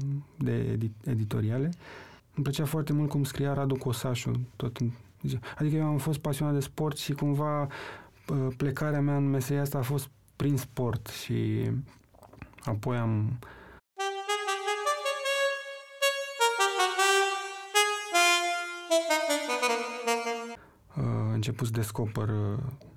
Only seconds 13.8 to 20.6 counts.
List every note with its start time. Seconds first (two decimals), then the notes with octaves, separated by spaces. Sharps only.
13.99 G4
14.28 G#4
14.47 G4
14.67 G#4
14.86 D5
15.05 C#5
15.24 C#5
16.02 C#5
16.40 A#4
16.59 G4
16.79 F#4
16.98 G4
17.75 G#4
18.14 F4
18.91 E4
19.10 D#4
19.29 D4
19.49 B3
19.62 B3
19.68 A#3
20.07 A#3
20.25 A#3